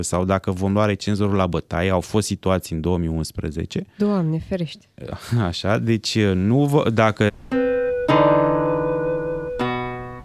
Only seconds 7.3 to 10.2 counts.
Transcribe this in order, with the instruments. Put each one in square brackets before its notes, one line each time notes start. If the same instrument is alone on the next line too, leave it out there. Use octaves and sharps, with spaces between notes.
[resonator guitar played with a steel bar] C4 [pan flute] B4
[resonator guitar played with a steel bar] D3 E3 D#4 [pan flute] B4
[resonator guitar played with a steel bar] B2 F#4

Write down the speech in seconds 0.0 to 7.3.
sau dacă vom lua recenzorul la bătaie, au fost situații în 2011, Doamne, ferește. Așa, deci nu vă, dacă